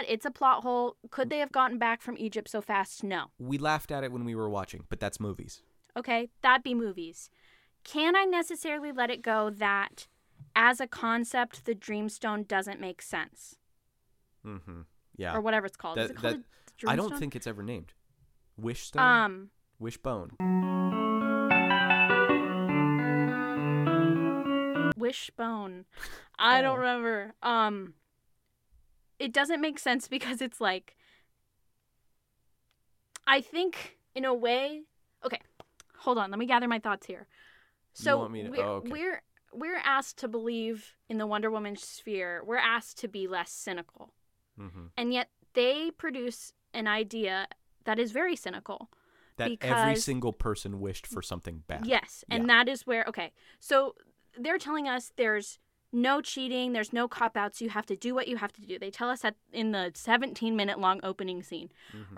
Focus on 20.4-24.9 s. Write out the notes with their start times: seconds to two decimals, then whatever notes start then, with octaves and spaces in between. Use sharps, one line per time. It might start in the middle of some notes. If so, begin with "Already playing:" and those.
Already playing: F#3
20.62 C#4
20.92 A3
21.21 C#4
21.51 F#3 F#5 A5
21.70 G5 B5
21.81 F#3
21.90 F#5 A5
22.09 B3 G4 B4
22.29 D4 F#4
22.39 F#3
22.69 D3 D4
22.99 B3
23.28 B3
23.57 D3
23.86 E3 E4
24.16 C#4
24.45 C#4
24.75 E3 D4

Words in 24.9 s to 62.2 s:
wishbone. I don't Oh. remember. Um it doesn't make sense because it's like I think in a way okay, hold on, let me gather my thoughts here. So to- we're, oh, okay. we're we're asked to believe in the Wonder Woman sphere. We're asked to be less cynical. Mm-hmm. And yet they produce an idea that is very cynical. That every single person wished for something bad. Yes, and Yeah. that is where okay. So they're telling us there's no cheating, there's no cop outs. You have to do what you have to do. They tell us that in the 17 minute long opening scene, Mhm.